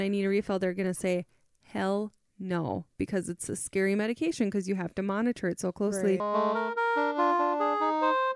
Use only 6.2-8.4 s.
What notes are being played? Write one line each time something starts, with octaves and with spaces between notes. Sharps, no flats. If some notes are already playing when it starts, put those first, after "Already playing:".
Already playing: G#3
A3
A#4
A#4
D4
F4
D4
G#4
D#4
C5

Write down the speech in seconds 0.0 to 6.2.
I need a refill." They're going to say, "Hell no," because it's a scary medication because you have to monitor it so closely.